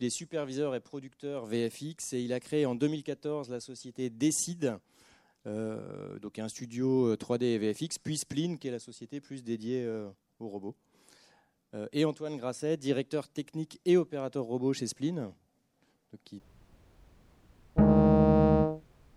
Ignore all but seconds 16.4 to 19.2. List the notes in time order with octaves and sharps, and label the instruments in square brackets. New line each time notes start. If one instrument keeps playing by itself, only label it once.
[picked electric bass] D2 G#3 [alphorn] D#3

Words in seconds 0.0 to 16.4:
il est superviseur et producteur VFX et il a créé en 2014 la société Décide, euh, donc un studio 3D et VFX, puis Spline qui est la société plus dédiée euh, aux robots. Euh, et Antoine Grasset, directeur technique et opérateur robot chez Spline, qui